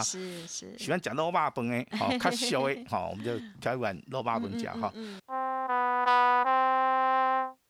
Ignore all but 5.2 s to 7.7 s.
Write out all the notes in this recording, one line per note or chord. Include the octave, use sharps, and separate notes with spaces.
C4
B3
B3
C4